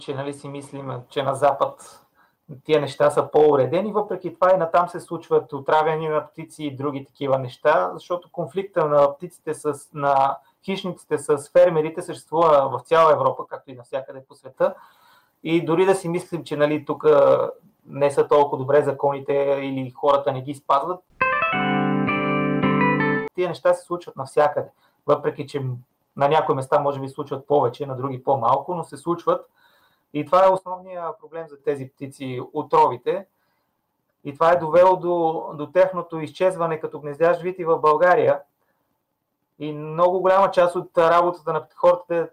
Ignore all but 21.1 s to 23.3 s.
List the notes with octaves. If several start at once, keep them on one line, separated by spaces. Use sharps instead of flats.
C5
D5
E5
D3 G3 C4 F#5
D3 G3 C4 D5
D3 G3 C4
B4
A4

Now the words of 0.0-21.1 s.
че нали, си мислим, че на Запад тия неща са по-уредени, въпреки това и натам се случват отравяни на птици и други такива неща, защото конфликта на птиците с, на хищниците с фермерите съществува в цяла Европа, както и навсякъде по света. И дори да си мислим, че нали, тук не са толкова добре законите или хората не ги спазват,